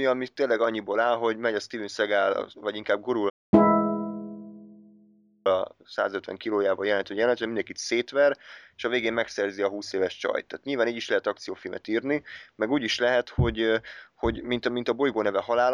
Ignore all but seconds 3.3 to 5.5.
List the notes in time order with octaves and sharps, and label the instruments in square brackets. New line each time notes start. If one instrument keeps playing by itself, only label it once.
[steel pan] G#3 E4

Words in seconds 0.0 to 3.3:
ami tényleg annyiból áll, hogy megy a Steven Seagal, vagy inkább gurul